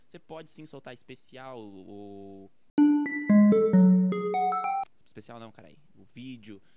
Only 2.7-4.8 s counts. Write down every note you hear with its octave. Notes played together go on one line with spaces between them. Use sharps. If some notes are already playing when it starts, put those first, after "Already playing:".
D4
B6
G#3
A4
F#3
G#4
F#5
E6
G5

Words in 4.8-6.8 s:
Especial não, carai. O vídeo.